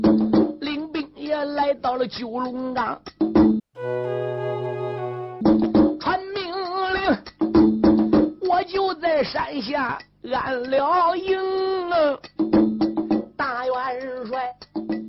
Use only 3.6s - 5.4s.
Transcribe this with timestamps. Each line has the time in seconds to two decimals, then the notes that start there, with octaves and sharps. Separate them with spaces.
3.76 B2 B4
4.07 G#4
4.38 G#4
4.68 G#4
4.98 F#4